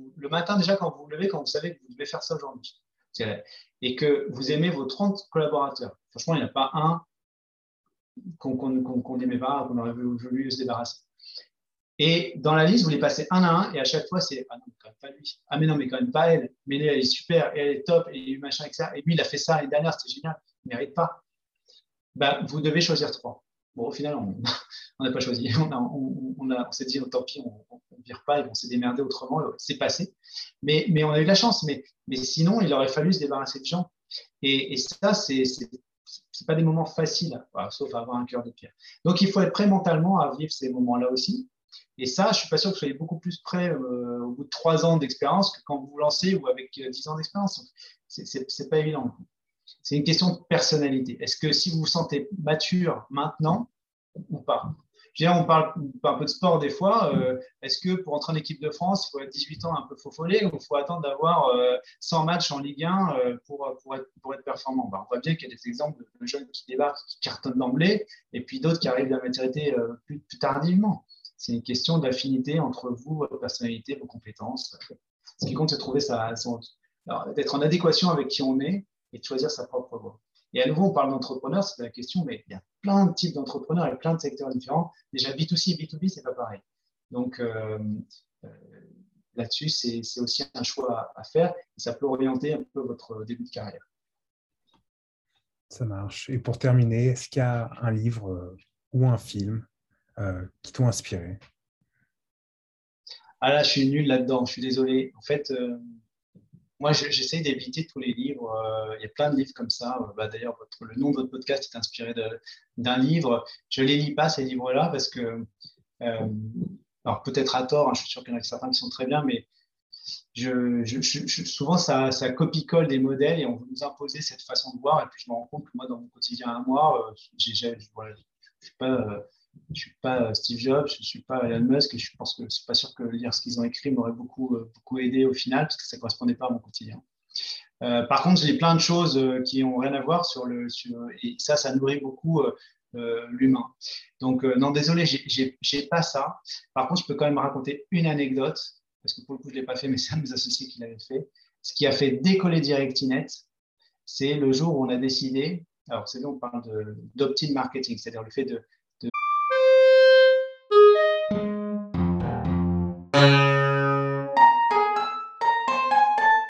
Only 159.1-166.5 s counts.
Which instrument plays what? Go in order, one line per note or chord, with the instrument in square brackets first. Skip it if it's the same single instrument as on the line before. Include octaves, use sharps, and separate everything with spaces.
[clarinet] D6
C5
G#4
D#5
[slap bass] G#3
F2
D#1
F2
[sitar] C#3
[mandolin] A#5
G#4
E6
A#5
C5
G#5
A5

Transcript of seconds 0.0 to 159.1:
le matin, déjà, quand vous vous levez, quand vous savez que vous devez faire ça aujourd'hui et que vous aimez vos 30 collaborateurs. Franchement, il n'y a pas un qu'on n'aimait pas, qu'on aurait voulu se débarrasser. Et dans la liste, vous les passez un à un, et à chaque fois, c'est Ah non, quand même pas lui. Ah, mais non, mais quand même pas elle. Mais elle, elle est super, elle est top, et machin, etc. Et lui, il a fait ça l'année dernière, c'était génial. Il ne mérite pas. Ben, vous devez choisir trois. Bon, au final, on n'a pas choisi. On, on, s'est dit, tant pis, on ne vire pas, ils vont se démerder autrement. C'est passé. Mais, mais on a eu la chance. Mais, mais sinon, il aurait fallu se débarrasser de gens. Et, et ça, c'est c'est pas des moments faciles, sauf avoir un cœur de pierre. Donc, il faut être prêt mentalement à vivre ces moments-là aussi. Et ça, je suis pas sûr que vous soyez beaucoup plus prêt euh, au bout de trois ans d'expérience que quand vous vous lancez ou avec euh, dix ans d'expérience. C'est pas évident. C'est une question de personnalité. Est-ce que si vous vous sentez mature maintenant ou pas? On parle un peu de sport des fois. Euh, est-ce que pour entrer en équipe de France, il faut être 18 ans un peu faux follet ou il faut attendre d'avoir 100 euh, matchs en Ligue 1 euh, pour, être, performant? Bah, On voit bien qu'il y a des exemples de jeunes qui débarquent, qui cartonnent d'emblée, et puis d'autres qui arrivent à la maturité plus, plus tardivement. C'est une question d'affinité entre vous, votre personnalité, vos compétences. Ce qui compte, c'est trouver sa, d'être en adéquation avec qui on est et de choisir sa propre voie. Et à nouveau, on parle d'entrepreneurs, c'est la question, mais il y a plein de types d'entrepreneurs et plein de secteurs différents. Déjà, B2C et B2B, c'est pas pareil. Donc, euh, euh, là-dessus, c'est aussi un choix à, faire et ça peut orienter un peu votre début de carrière. Ça marche. Et pour terminer, est-ce qu'il y a un livre euh, ou un film qui t'ont inspiré? Ah là, je suis nul là-dedans, je suis désolé. En fait, moi, j'essaie d'éviter tous les livres. Euh, il y a plein de livres comme ça. Euh, bah, d'ailleurs, le nom de votre podcast est inspiré d'un livre. Je ne les lis pas, ces livres-là, parce que euh, Alors peut-être à tort, hein, je suis sûr qu'il y en a certains qui sont très bien, mais souvent ça, copie-colle des modèles et on veut nous imposer cette façon de voir. Et puis je me rends compte que moi, dans mon quotidien à moi, je ne suis pas, je suis pas Steve Jobs, je ne suis pas Elon Musk et je pense c'est pas sûr que lire ce qu'ils ont écrit m'aurait beaucoup, euh, beaucoup aidé au final parce que ça ne correspondait pas à mon quotidien. par contre, j'ai plein de choses qui n'ont rien à voir sur le. Et ça, ça nourrit beaucoup l'humain. Donc, non, désolé, j'ai pas ça. Par contre, je peux quand même raconter une anecdote parce que pour le coup, je ne l'ai pas fait, mais c'est un de mes associés qui l'avait fait. Ce qui a fait décoller DirectInet, c'est le jour où on a décidé, alors c'est là on parle d'opt-in marketing, c'est-à-dire le fait de,